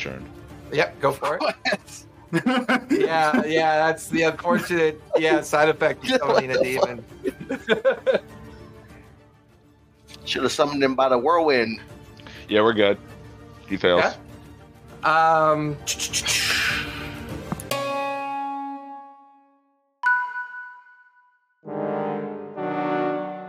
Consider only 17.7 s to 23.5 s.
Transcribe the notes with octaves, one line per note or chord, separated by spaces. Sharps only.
C#4
B5 F#6
G#2 D3 D#3 G3 G#3
B2 D#3 F#3 D4 F#4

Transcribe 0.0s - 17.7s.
turn. Yep, go for it. yeah, yeah, that's the unfortunate yeah side effect of summoning a demon. Should have summoned him by the whirlwind. Yeah, we're good. He fails. Yeah. Um,